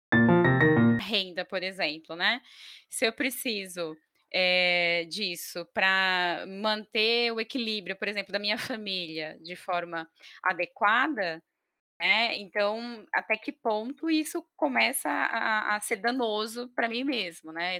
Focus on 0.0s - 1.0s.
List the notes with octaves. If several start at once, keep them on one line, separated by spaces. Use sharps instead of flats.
A#2 A6
F3
C3 A#6
D#3 A#6
A#2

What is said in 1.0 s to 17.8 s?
renda, por exemplo, né? Se eu preciso é, disso para manter o equilíbrio, por exemplo, da minha família de forma adequada, né? Então, até que ponto isso começa a, a ser danoso para mim mesmo, né?